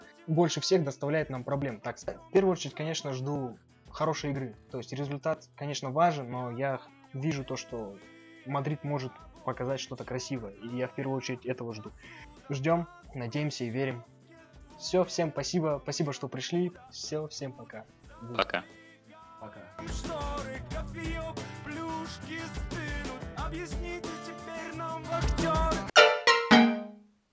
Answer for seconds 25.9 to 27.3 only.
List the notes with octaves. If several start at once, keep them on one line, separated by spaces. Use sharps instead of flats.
A4 B4 D5 F5 E6 F6
A#4 C6 E6
G#3 A#3 F#5 G5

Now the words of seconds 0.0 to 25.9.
больше всех доставляет нам проблем, так сказать. В первую очередь, конечно, жду хорошей игры. То есть результат, конечно, важен, но я вижу то, что Мадрид может показать что-то красивое. И я в первую очередь этого жду. Ждем, надеемся и верим. Все, всем спасибо, спасибо, что пришли. Все, всем пока. Пока. Пока. Объясните теперь нам, актер,